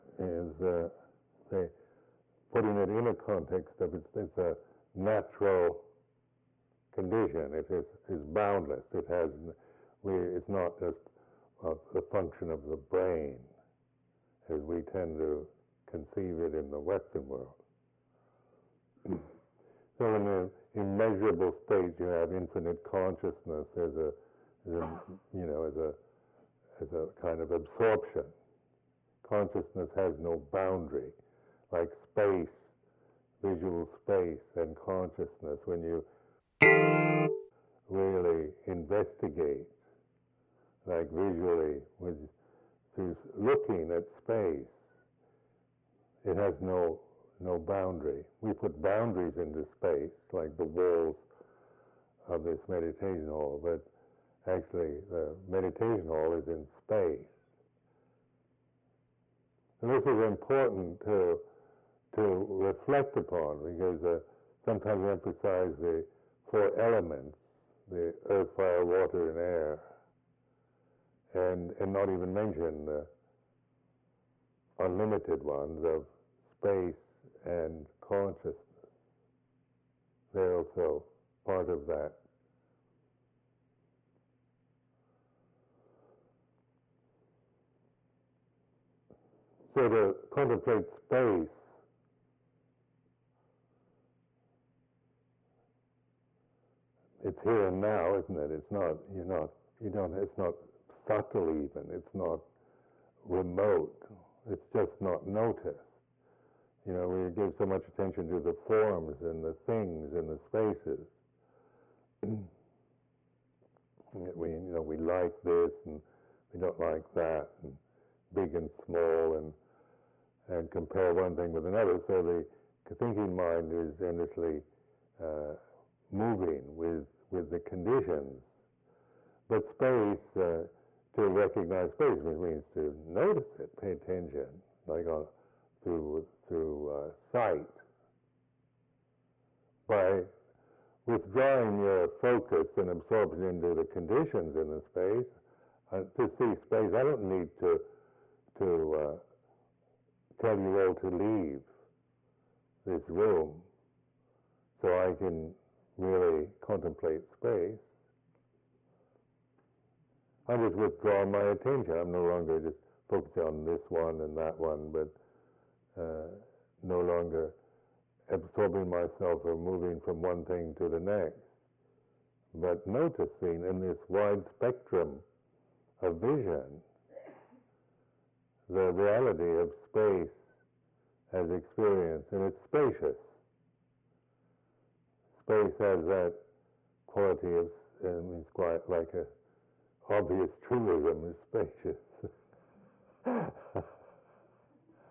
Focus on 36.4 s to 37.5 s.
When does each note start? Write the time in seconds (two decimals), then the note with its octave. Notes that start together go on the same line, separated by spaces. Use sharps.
36.62 D#3 F3 F4 G4 A4 B6 C7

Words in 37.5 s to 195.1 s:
really investigate, like visually, with, through looking at space, it has no no boundary. We put boundaries into space, like the walls of this meditation hall, but actually the meditation hall is in space. And this is important to, to reflect upon because uh, sometimes we emphasize the four elements, the earth, fire, water, and air, and, and not even mention the unlimited ones of space and consciousness. They're also part of that. So to contemplate space it's here and now, isn't it? It's not you're not you don't it's not subtle even, it's not remote. It's just not noticed. You know, we give so much attention to the forms and the things and the spaces. we you know, we like this and we don't like that and big and small and and compare one thing with another. So the thinking mind is endlessly uh, moving with with the conditions. But space, uh, to recognize space, means to notice it, pay attention, like on, through through uh, sight. By withdrawing your focus and absorption into the conditions in the space, uh, to see space, I don't need to to uh, tell you all to leave this room so I can really contemplate space. I just withdraw my attention. I'm no longer just focusing on this one and that one, but uh, no longer absorbing myself or moving from one thing to the next, but noticing in this wide spectrum of vision the reality of space as experience, and it's spacious. Space has that quality of, um, it's quite like a obvious truism, is spacious.